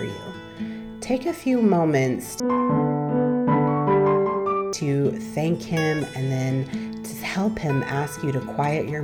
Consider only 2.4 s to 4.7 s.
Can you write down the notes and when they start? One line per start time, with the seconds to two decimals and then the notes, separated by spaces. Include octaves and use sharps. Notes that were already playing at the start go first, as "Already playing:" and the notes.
Already playing: B3
2.50 C6
2.69 D3
3.08 B3
3.47 D3 B5
3.67 C#6
3.87 G3 B5
4.06 C6
4.26 G3 C6
4.46 D6